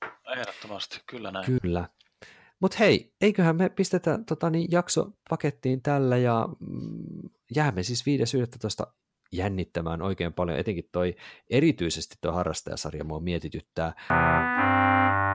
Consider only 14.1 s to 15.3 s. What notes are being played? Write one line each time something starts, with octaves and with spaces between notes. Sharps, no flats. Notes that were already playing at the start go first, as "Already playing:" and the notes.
Already playing: E2 C3 E3 B3
G2 C4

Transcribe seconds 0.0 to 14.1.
Ehdottomasti, kyllä näin. Kyllä. Mutta hei, eiköhän me pistetä tota, niin, jakso pakettiin tällä ja mm, jäämme siis 5.11. jännittämään oikein paljon, etenkin toi erityisesti tuo harrastajasarja mua mietityttää,